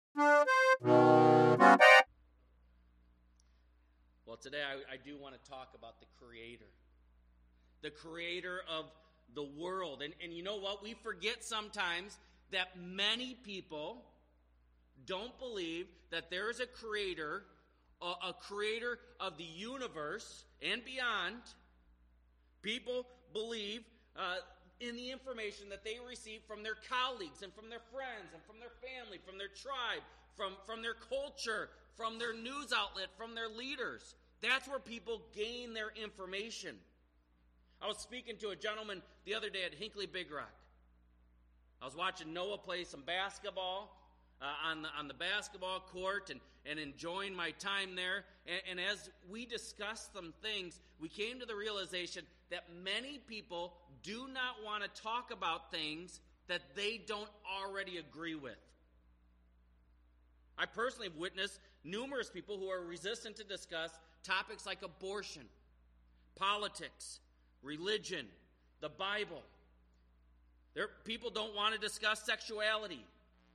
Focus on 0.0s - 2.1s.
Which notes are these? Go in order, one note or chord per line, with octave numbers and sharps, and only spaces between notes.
D4
C5
B2 D#3
G3 B3 C#4 F4 F#4
C5 D5 D#5 F#5 G5 A#5